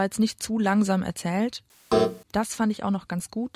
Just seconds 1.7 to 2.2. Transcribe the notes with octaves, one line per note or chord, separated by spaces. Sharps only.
F#2 A2